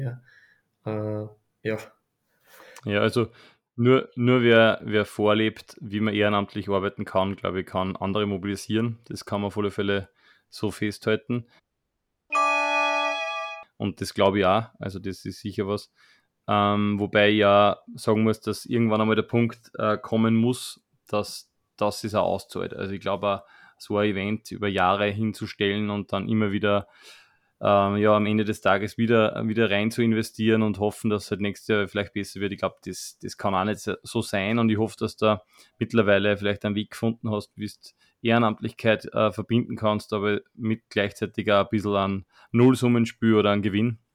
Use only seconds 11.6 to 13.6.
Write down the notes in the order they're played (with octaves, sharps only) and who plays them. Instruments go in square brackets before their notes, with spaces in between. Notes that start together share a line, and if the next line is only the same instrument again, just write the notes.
[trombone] D4 [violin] E5 G#5 [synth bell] D6 D#7